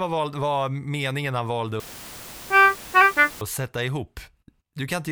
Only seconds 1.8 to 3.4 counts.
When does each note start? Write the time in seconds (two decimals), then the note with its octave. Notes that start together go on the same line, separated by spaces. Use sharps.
2.52 G4
2.95 F#4
3.01 G4
3.18 D4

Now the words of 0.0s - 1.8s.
var, val, var meningen han valde